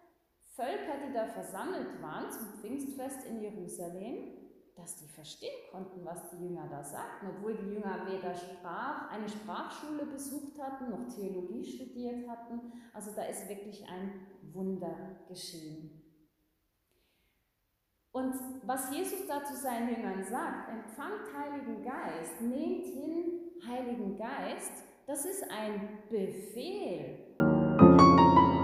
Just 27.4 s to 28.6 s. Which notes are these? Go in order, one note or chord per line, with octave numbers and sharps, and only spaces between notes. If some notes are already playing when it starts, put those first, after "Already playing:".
Already playing: D#2 D#3 F#3 F6
F2 C#3 F3 D#6
C#6
A#5
B5